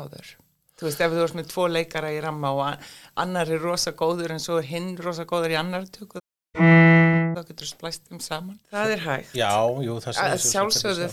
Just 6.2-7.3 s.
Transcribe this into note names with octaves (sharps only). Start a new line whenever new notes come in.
E3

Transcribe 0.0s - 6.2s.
áður þú veist ef þú ert með tvo leikara í ramma og annar er rosa góður en svo er hinn rosa góður í annar tökku